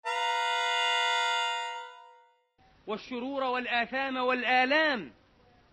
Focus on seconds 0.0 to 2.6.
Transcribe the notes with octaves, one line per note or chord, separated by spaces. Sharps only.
B4 F5 A#5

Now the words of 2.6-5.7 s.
والشرور والآثام والآلام